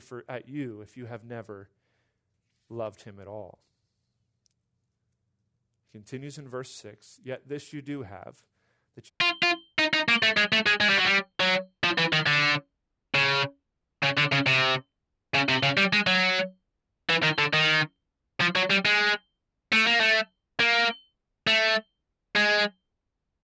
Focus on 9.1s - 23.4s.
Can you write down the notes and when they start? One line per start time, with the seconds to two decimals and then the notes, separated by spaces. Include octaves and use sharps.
9.21 F4
9.43 F4
9.79 D#4
9.94 D#4
10.08 A#3
10.23 A3
10.37 G#3
10.53 A3
10.67 G#3
10.81 G#3
10.89 G3
10.98 F#3
11.05 G3
11.40 F#3
11.84 F3
11.98 E3
12.13 D#3
12.27 D3
13.15 C#3
14.03 C#3
14.17 D3
14.32 C#3
14.46 C3
15.34 C#3
15.49 C3
15.63 C#3
15.77 G3
15.93 G#3
16.07 F#3
17.10 E3
17.23 D#3
17.39 D3
17.53 D#3
18.41 F3
18.56 F#3
18.70 G3
18.85 G#3
19.73 A3
19.87 A#3
20.00 A3
20.60 A#3
21.47 A3
22.35 G#3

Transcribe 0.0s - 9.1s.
for, at you if you have never loved him at all. He continues in verse 6 Yet this you do have, that